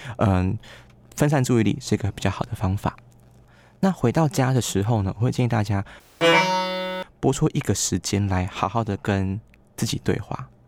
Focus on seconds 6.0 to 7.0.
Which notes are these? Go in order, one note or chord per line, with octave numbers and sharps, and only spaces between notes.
E3
F#3